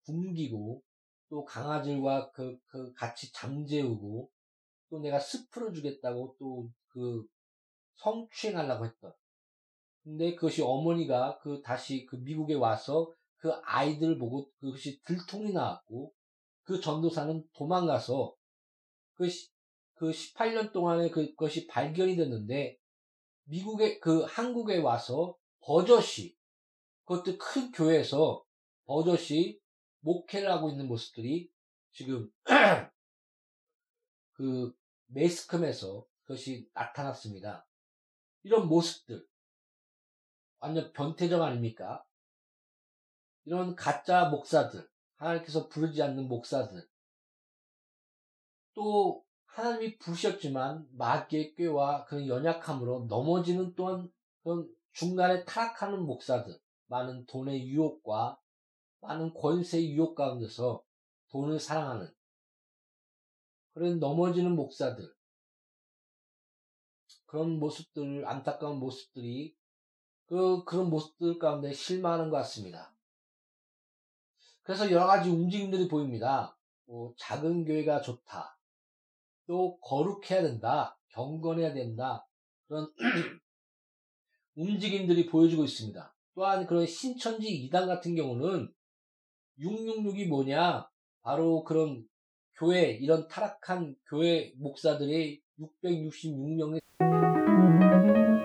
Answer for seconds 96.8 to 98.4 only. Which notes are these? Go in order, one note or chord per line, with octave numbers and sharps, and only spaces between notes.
E3 F#4
G#4
F#4
D#4
G#3 E4
F#3
E3
F#3 D#5
F#3 C#5
G#3
C#5
A3 D#5
A3